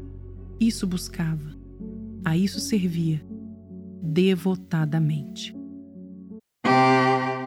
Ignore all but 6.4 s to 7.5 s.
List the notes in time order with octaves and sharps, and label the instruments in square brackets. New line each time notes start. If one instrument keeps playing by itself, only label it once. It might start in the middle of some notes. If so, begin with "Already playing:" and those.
[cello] C3 G4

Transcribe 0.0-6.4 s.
Isso buscava, a isso servia, devotadamente.